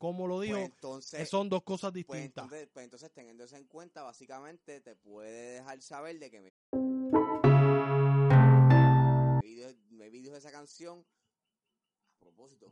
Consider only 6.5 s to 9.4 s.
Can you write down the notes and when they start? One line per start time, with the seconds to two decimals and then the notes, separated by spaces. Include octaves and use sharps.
6.73 C4
7.13 D#4 A4 B5
7.44 C#3 E5
8.30 C3 A3
8.70 C2 A5